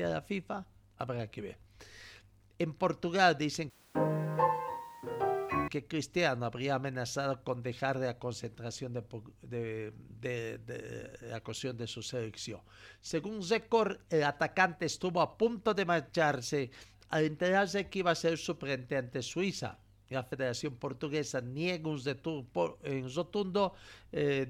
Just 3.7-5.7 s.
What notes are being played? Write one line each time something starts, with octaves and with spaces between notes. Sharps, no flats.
D#3 F#3 G#3 D#4 A#4 C5
B4 C5 A5 B5 C6
A#5
B2 A#4
G4 E5 F#5 G5
D2 C#6 B6 D#7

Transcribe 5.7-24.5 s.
que Cristiano habría amenazado con dejar la concentración de, la cuestión de su selección. Según Zekor, el atacante estuvo a punto de marcharse al enterarse que iba a ser suplente ante Suiza. La Federación Portuguesa niega en rotundo eh,